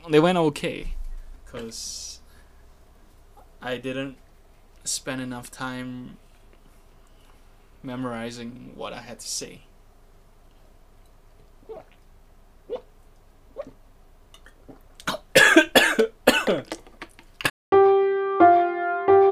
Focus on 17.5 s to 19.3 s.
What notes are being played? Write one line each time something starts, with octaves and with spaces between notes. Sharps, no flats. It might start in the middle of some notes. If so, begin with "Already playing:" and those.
G4
F4
G4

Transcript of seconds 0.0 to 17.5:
they went okay. Because I didn't spend enough time memorizing what I had to say.